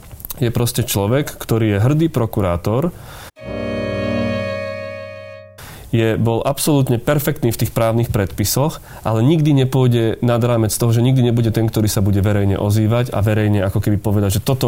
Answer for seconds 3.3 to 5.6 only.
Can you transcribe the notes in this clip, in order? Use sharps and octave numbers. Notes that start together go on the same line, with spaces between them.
A#1 G2 A#3 C#5 D#5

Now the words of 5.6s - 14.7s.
je, bol absolútne perfektný v tých právnych predpisoch, ale nikdy nepôjde nad rámec toho, že nikdy nebude ten, ktorý sa bude verejne ozývať a verejne ako keby povedať, že toto